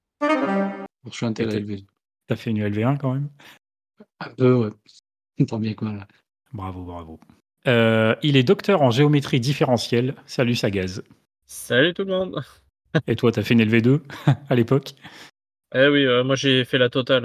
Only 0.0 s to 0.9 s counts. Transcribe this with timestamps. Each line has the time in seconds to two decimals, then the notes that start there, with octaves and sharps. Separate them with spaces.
0.22 D4
0.28 D#4
0.34 C4
0.40 C#3
0.46 G3